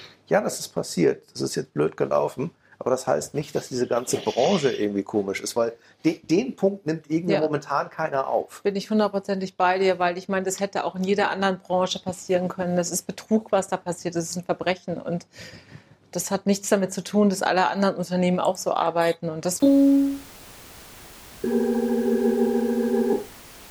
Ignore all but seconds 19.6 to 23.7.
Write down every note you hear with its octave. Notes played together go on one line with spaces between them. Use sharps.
C#4
A#3 B3 G4 G#4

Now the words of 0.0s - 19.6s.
ja, das ist passiert, das ist jetzt blöd gelaufen, aber das heißt nicht, dass diese ganze Branche irgendwie komisch ist, weil de den Punkt nimmt irgendwie ja. momentan keiner auf. Bin ich hundertprozentig bei dir, weil ich meine, das hätte auch in jeder anderen Branche passieren können. Das ist Betrug, was da passiert, das ist ein Verbrechen und das hat nichts damit zu tun, dass alle anderen Unternehmen auch so arbeiten und das